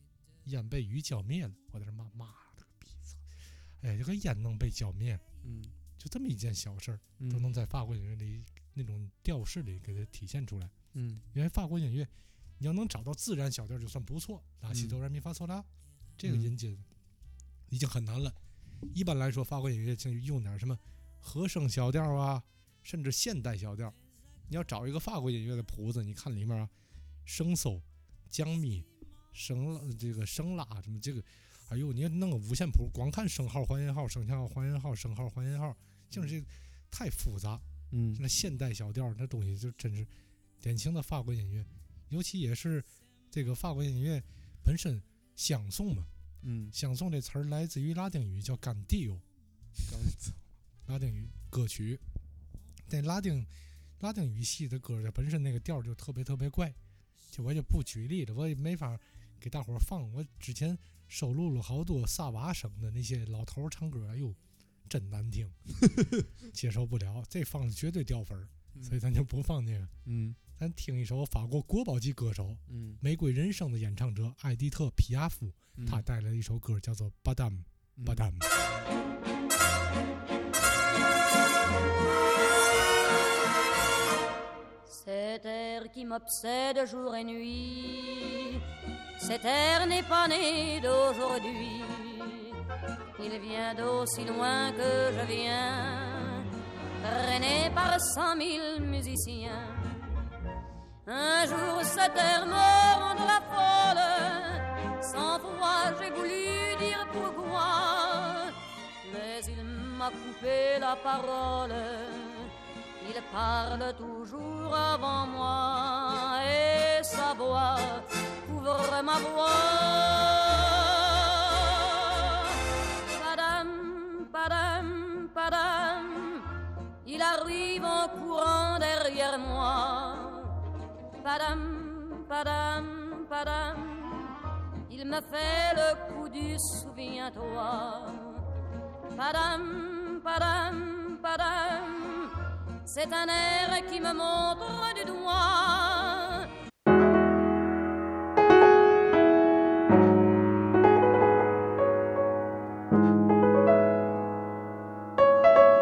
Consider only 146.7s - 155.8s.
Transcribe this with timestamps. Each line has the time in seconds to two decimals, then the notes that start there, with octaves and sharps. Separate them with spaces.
146.86 E2 E3 G#3 F#4
147.00 E4
147.14 F#4
148.37 G#4
148.50 F#4
148.61 G#4
149.13 E4
149.89 G#2 F#3
150.74 F#4
150.84 G#4
150.97 G#4
151.02 B4
151.14 B4
151.21 G#4
151.40 G#4
151.78 C#5
152.16 C#5
152.91 G#2 E3 G#3
153.29 G#4
153.42 B4
153.54 C#5
153.67 E5
155.18 C#5
155.44 E5
155.56 C#5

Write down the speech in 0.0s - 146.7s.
烟被雨浇灭了。我在这骂妈了个逼操！哎，这个烟能被浇灭，嗯就这么一件小事儿，嗯都能在法国音乐里那种调式里给它体现出来。嗯因为法国音乐，你要能找到自然小调就算不错，拉西嗯哆来咪发嗦拉，这个嗯音阶已经很难了。一般来说，法国音乐就用点什么和声小调啊，甚至现代小调。你要找一个法国音乐的谱子，你看里面啊，升嗖、降咪、升拉这个声拉什么这个，哎呦，你要弄个五线谱，光看升号、还原号、升号、还原号、升号、还原号，就是这太复杂。嗯。那现代小调那东西就真是典型的法国音乐，尤其也是这个法国音乐本身相送嘛，嗯，相送这词儿来自于拉丁语叫 candio，刚拉丁语歌曲。那拉丁拉丁语系的歌儿，它本身那个调儿就特别特别怪，就我就不举例了，我也没法给大伙儿放。我之前收录了好多萨瓦省的那些老头儿唱歌，哎呦，真难听，接受不了，这放的绝对掉分儿，所以咱就不放这个。嗯咱听一首法国国宝级歌手嗯玫瑰人生的演唱者艾迪特·皮亚夫，嗯他带来的一首歌叫做《巴达姆巴达姆》。Cet air qui m'obsède jour et nuit, cet air n'est pas né d'aujourd'hui. Il vient d'aussi loin que je viens, traîné par cent mille musiciens. Un jour cet air me rendra folle, sans foi j'ai voulu dire pourquoi, mais il m'a coupé la parole. Il parle toujours avant moi et sa voix ma voix. Padam, padam, padam, il arrive en courant derrière moi. Padam, padam, padam, il me fait le coup du souviens-toi. Padam, padam, padam, c'est un air qui me montre du doigt.